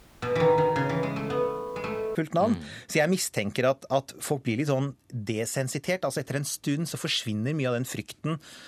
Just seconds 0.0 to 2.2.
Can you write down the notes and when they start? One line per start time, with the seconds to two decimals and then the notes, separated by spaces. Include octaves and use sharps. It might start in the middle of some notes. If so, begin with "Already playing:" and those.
0.22 B2
0.35 D#3 E3
0.58 D#3
0.76 C#3
0.89 E3
1.03 G#3
1.16 A3
1.30 B3
1.76 G#3
1.84 A3